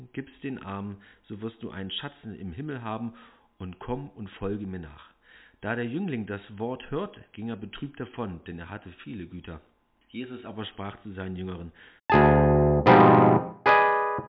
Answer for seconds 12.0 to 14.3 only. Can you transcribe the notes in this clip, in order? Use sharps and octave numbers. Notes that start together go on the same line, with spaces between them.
D2 G#4 A5
G#2 B2 F3 G3 C4 D#4
G#4 B4 D5 D#5 G#5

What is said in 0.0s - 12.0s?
gib's den Armen, so wirst du einen Schatz im Himmel haben, und komm und folge mir nach. Da der Jüngling das Wort hörte, ging er betrübt davon, denn er hatte viele Güter. Jesus aber sprach zu seinen Jüngern,